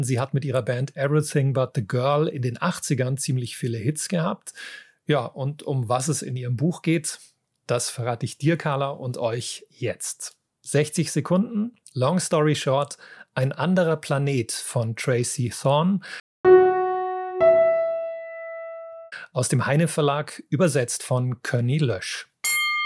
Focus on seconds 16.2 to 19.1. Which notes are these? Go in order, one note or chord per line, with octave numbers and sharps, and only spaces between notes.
F#4
E5